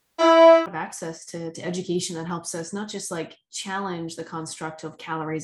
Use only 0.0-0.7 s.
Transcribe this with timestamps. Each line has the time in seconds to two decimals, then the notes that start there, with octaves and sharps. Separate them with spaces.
0.19 E4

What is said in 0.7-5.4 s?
of access to, to education that helps us not just like challenge the construct of calories